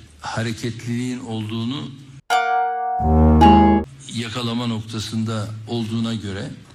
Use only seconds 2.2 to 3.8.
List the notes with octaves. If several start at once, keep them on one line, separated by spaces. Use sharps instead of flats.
A#3 F#5 D6
D#2
G#3 E4 G#4 C#5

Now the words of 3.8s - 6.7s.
yakalama noktasında olduğuna göre